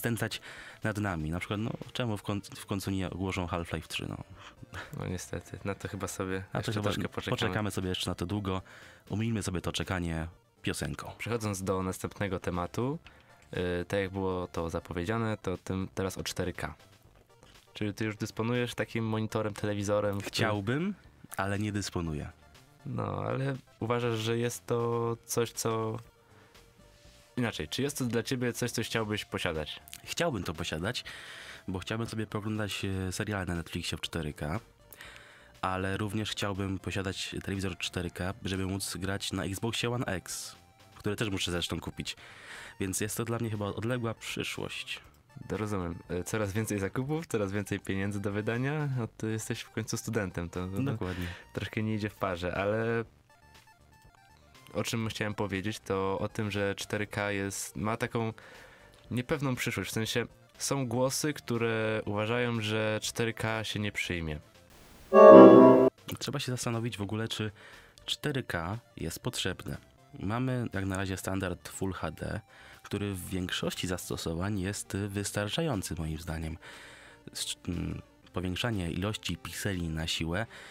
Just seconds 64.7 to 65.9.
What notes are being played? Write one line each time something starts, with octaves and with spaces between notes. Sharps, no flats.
G#3 A3 G4 C#5
B2 G3 C4 E4
C3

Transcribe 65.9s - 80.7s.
Trzeba się zastanowić w ogóle, czy 4K jest potrzebne. Mamy jak na razie standard Full HD, który w większości zastosowań jest wystarczający moim zdaniem. Powiększanie ilości pikseli na siłę